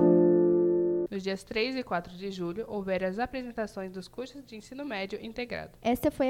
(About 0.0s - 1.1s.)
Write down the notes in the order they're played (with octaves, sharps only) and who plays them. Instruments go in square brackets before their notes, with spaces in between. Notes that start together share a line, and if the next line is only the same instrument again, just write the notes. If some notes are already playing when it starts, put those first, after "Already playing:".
Already playing: [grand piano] F3 A3 D4 A4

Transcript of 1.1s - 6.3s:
nos dias 3 e 4 de julho houveram as apresentações dos cursos de ensino médio integrado. Esta foi